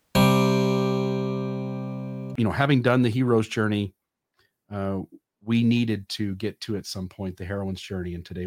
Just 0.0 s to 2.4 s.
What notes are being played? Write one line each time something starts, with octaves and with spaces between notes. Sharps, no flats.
C3 G3